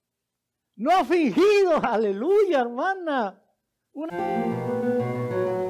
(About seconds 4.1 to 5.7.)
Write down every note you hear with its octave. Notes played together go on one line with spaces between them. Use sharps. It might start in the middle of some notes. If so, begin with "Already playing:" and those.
Already playing: F3
G4
A#3
B2
B3
B3
B2
B2
F#3
F#3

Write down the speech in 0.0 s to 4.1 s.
No fingido, aleluya, hermana. Un